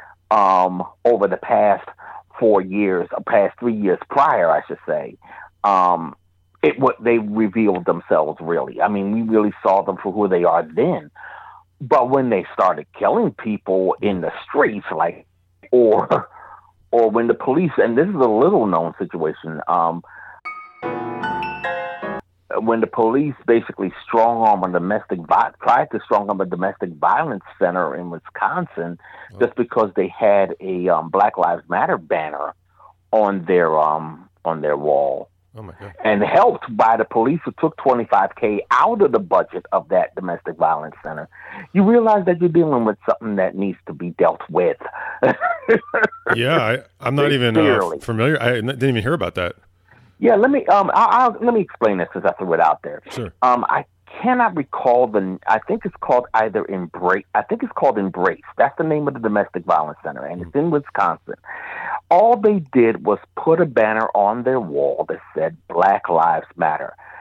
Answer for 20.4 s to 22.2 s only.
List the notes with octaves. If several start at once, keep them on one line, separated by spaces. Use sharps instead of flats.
D#6 C#7
A#2 D3 E3 A3 B3
C2 F3 A5 F#6
E7
C5 F5 G#5 G#6 A#6
C#2 E3 G3 C#5 D#5